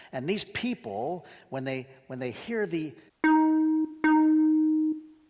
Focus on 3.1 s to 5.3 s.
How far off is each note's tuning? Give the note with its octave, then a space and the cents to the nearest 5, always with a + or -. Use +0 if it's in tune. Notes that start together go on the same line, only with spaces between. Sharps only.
D#4 +15
D#4 +0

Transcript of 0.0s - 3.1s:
And these people, when they, when they hear the,